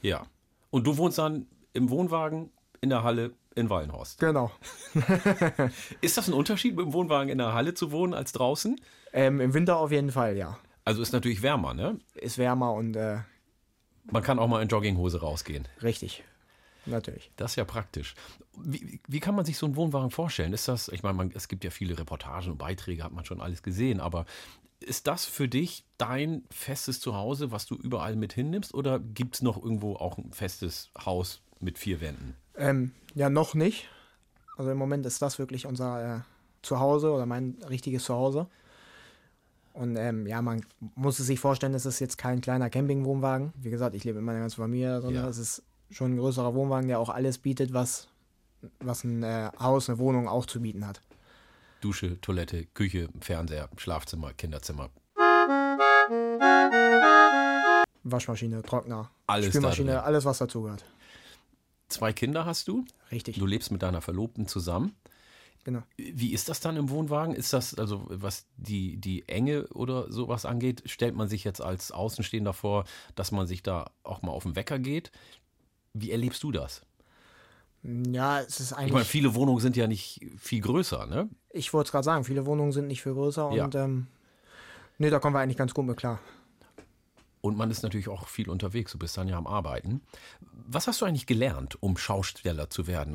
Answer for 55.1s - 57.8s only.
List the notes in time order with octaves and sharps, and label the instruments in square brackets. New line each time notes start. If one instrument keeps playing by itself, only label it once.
[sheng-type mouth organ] F4 G#4
C#4
G#4 C#5 F5
A#3
C#4 F#4 F5 G#5
A#3 F#5 A#5
F#5
D#4 G#4 F5 G#5
C#4
F4 G#4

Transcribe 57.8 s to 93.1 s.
Waschmaschine, Trockner, alles Spülmaschine, alles, was dazugehört. Zwei Kinder hast du? Richtig. Du lebst mit deiner Verlobten zusammen. Genau. Wie ist das dann im Wohnwagen? Ist das, also was die, die Enge oder sowas angeht, stellt man sich jetzt als Außenstehender vor, dass man sich da auch mal auf den Wecker geht? Wie erlebst du das? Ja, es ist eigentlich. Ich meine, viele Wohnungen sind ja nicht viel größer, ne? Ich wollte es gerade sagen, viele Wohnungen sind nicht viel größer ja. und ähm, nee, da kommen wir eigentlich ganz gut mit klar. Und man ist natürlich auch viel unterwegs, du bist dann ja am Arbeiten. Was hast du eigentlich gelernt, um Schausteller zu werden?